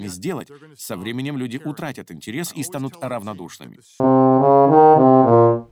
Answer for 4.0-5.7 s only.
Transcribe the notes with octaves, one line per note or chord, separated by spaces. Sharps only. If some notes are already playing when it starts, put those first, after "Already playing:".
Already playing: C3
C#3
D#3
C3
A#2